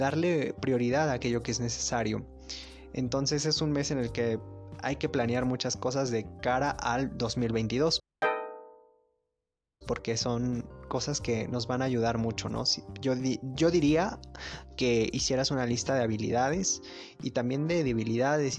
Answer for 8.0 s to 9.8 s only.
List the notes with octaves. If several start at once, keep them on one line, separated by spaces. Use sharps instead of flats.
A4 B4 D#5 G5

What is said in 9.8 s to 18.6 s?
porque son cosas que nos van a ayudar mucho, ¿no? Yo, yo diría que hicieras una lista de habilidades y también de debilidades